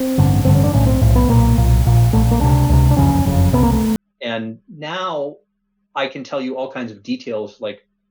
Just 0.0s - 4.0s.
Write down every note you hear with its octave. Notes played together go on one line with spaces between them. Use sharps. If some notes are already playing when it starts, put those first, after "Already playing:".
Already playing: C4
A1 G2 D3
A1 G2 D3 C4
C#4
D4
B1 A2 C#4
C4
B1 A2
B3
B1 A#2 A#3
B1 A#2
A#1 A#2
A#1 A#2 A3
A#3
C#2 C3 D4
C#2 C3
D4
F#1 F2 C#3 C#4
F#1 F2 C#3
C2 C3 B3
A#3
A3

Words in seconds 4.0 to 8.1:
and now I can tell you all kinds of details, like